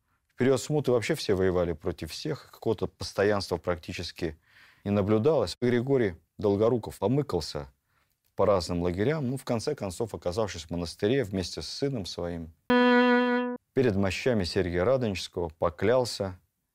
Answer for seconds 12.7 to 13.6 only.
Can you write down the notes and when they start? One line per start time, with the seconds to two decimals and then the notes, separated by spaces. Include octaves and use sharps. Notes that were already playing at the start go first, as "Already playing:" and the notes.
Already playing: B3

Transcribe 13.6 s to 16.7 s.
перед мощами Сергия Радонежского поклялся